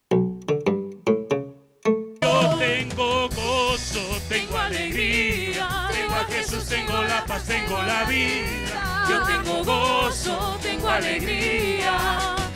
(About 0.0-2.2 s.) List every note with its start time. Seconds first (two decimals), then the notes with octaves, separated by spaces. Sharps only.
0.12 B1
0.49 D3
0.67 G2
1.07 A2
1.31 C#3
1.86 A3